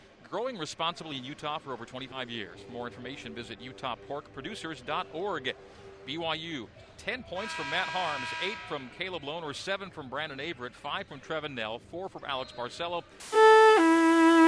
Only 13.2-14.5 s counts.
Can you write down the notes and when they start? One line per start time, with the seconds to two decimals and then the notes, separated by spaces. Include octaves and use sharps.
13.35 A4
13.79 E4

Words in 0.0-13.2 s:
Growing responsibly in Utah for over 25 years. For more information, visit utahporkproducers.org. BYU, 10 points from Matt Haarms, 8 from Caleb Lohner, 7 from Brandon Averett, 5 from Trevin Knell, 4 from Alex Barcelo,